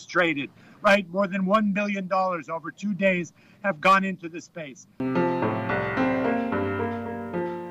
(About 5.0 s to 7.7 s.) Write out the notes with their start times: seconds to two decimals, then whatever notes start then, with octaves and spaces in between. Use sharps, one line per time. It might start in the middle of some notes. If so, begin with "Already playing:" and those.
Already playing: C3
5.15 F3
5.42 A2
5.69 C2
5.97 C4
6.24 A#3
6.52 G2
6.79 A#3
7.05 A#3
7.34 F3